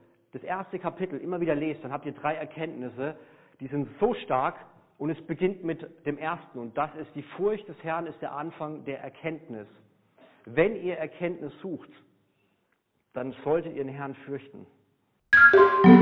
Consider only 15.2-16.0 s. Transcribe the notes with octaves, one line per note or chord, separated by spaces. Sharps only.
F6 G#6
G4 C6
F#3 B3 A4